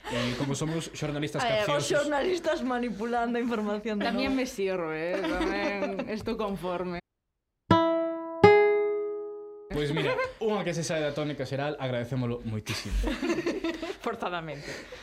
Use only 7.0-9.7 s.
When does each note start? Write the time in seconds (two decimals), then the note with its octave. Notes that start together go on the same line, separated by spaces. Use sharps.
7.71 E4
8.44 G#4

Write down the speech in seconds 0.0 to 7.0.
Eh, como somos xornalistas capciosos. Os xornalistas manipulando a información. Tamén me sirve, eh? tamén estou conforme.